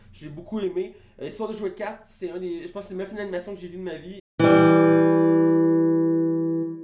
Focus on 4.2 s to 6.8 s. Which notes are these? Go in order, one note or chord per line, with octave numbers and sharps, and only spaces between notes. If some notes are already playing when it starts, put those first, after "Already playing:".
E3 G3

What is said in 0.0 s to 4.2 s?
Je l'ai beaucoup aimé. Euh, Histoire de jouer 4, c'est un des. Je pense que c'est le meilleur film d'animation que j'ai vu de ma vie.